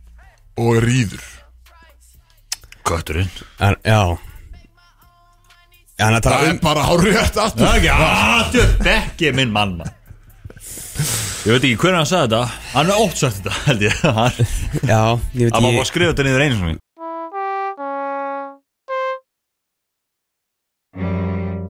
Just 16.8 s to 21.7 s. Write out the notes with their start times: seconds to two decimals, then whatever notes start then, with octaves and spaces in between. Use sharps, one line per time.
16.99 E4
17.33 G4
17.80 C#4
18.89 C5
20.96 F#2 F3 G3